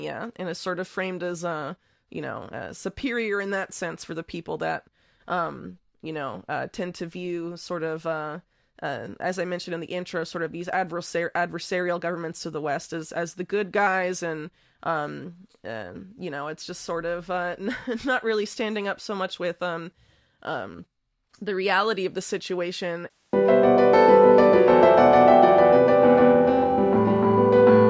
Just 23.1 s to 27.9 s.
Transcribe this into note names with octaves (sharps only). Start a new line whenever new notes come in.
G3 B4
B2 C5 E5
B2 D5 F#5
B2 B4 D5
B3 A4 C5
G3 B4
B2 B4
B3 B4 D5
F#3 B4 D5
E2 A4 C5
F#3 C5 E5
B2 D5 F#5
B2 D5 F#5
E2 E5 G5
F#3 D5 F#5
E2 B4 D5
C3 B4
C4 B4 D5
E2 B4
E2 B4 D5
E2
C4
C4
G3
A2
G3
A2
B3
B3 B4
A2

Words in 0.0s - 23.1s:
yeah, and is sort of framed as uh, you know, uh, superior in that sense for the people that um, you know, uh, tend to view sort of uh uh, as I mentioned in the intro, sort of these adversar- adversarial governments to the west as as the good guys, and um, uh, you know, it's just sort of uh, not really standing up so much with um, um, the reality of the situation.